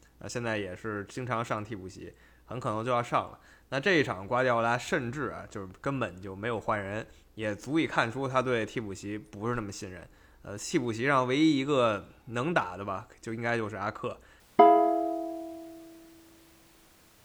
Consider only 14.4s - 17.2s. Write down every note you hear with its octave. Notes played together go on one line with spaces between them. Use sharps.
E4 G#4 F5 B5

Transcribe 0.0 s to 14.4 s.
呃，现在也是经常上替补席，很可能就要上了。那这一场瓜迪奥拉甚至啊，就是根本就没有换人，也足以看出他对替补席不是那么信任。呃，替补席上唯一一个能打的吧，就应该就是阿克，